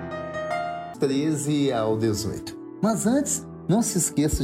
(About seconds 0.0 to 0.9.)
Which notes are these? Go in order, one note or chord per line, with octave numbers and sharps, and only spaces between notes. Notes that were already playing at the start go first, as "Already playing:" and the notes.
Already playing: E2 C3 F3
D#5
D#5
F5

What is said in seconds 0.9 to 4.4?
13 ao 18. Mas antes, não se esqueça